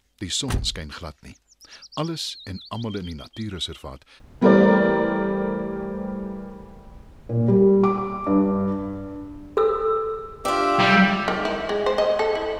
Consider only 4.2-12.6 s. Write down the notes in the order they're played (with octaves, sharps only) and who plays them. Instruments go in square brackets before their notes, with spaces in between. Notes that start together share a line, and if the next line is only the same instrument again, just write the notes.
[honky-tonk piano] E3 G3 A3 A#4 C5 D5
[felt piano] A#2
G3
D6
G2
[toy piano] A4 E6
[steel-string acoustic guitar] D4 F4 [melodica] G4 E5
[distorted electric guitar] G3
[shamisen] D#3
E4
G#3
C5
D#5
A4
E4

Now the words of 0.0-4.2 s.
Die son skyn glad nie. Alles en almal in die natuurreservaat